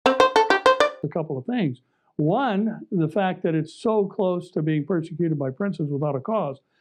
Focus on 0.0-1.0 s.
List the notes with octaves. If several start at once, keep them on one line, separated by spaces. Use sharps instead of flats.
C4
C5
A4
G4
C5
D5